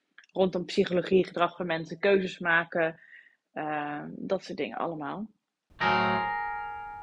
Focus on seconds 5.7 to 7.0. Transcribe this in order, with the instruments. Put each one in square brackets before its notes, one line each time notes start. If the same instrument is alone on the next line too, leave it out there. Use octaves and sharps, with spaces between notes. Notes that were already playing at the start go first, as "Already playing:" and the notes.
[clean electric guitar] A2 F#3 A3 C4 G#4 A#4